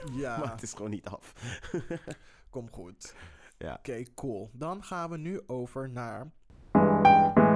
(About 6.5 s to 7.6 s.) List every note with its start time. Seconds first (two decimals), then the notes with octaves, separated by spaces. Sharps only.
6.75 G2 E3 G#3
7.05 G5
7.37 A2 E3 G#3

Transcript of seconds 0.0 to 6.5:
maar Ja, het is gewoon niet af. kom goed. Ja. Oké, cool. Dan gaan we nu over naar